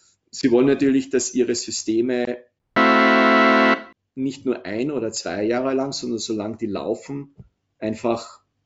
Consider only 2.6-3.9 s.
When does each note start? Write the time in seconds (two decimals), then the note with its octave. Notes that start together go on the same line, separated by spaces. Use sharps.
2.76 A3 C4 E4 F#4 E5 F5